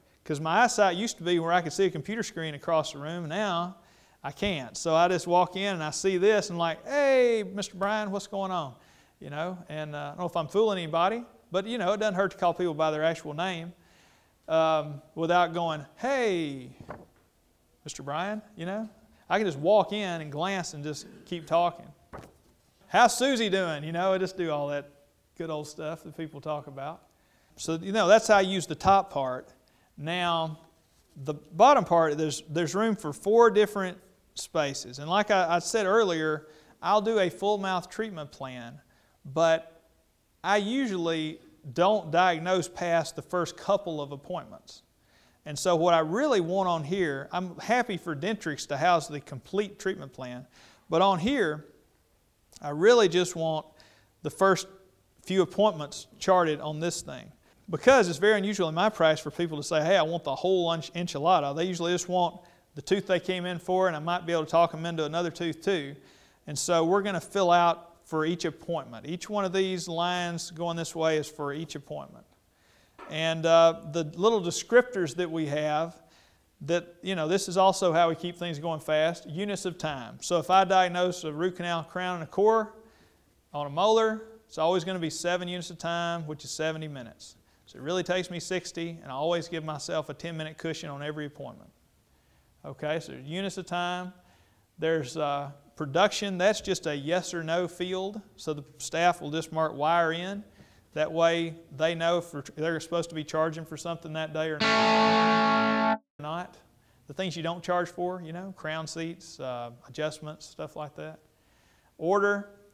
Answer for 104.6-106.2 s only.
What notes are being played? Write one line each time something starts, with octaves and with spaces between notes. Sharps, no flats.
A3 C#4